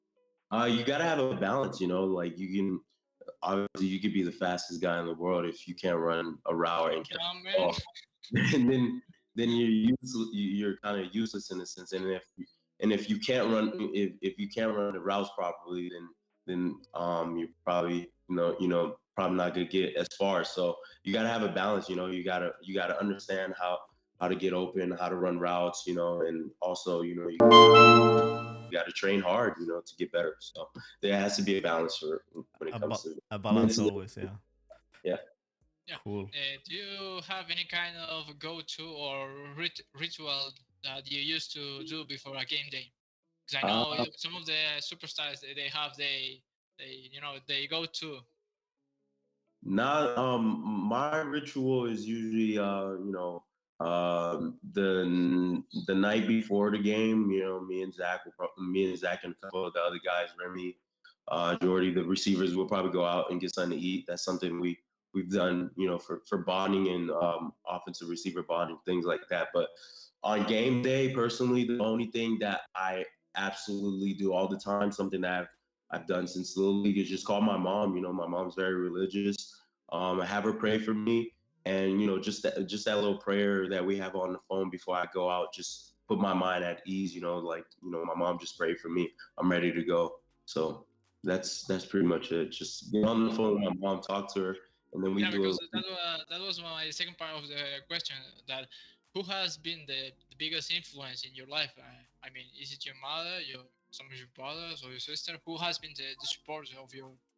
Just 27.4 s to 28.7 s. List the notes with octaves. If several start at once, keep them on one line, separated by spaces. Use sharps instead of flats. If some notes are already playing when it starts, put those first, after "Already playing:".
Already playing: A#2 A3 D4 F4
C6
E6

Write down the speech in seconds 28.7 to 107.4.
got to train hard, you know, to get better. So there has to be a balance for when it a comes ba- to a balance always, yeah. Yeah. Yeah. Cool. Uh, do you have any kind of go-to or rit- ritual that you used to do before a game day? Because I know Uh, some of the superstars they have they they you know they go to. Not um my ritual is usually uh you know um the the night before the game you know me and Zach will pro- me and Zach and a couple of the other guys Remy uh Jordy the receivers will probably go out and get something to eat that's something we we've done you know for for bonding and um offensive receiver bonding things like that but on game day personally the only thing that I absolutely do all the time something that I've I've done since little league is just call my mom you know my mom's very religious um, I have her pray for me, and you know, just that just that little prayer that we have on the phone before I go out, just put my mind at ease. You know, like you know, my mom just prayed for me. I'm ready to go. So that's that's pretty much it. Just get on the phone with my mom, talk to her, and then we yeah, do. because A, that was that was my second part of the question. That who has been the, the biggest influence in your life? I, I mean, is it your mother, your some of your brothers, or your sister? Who has been the, the support of your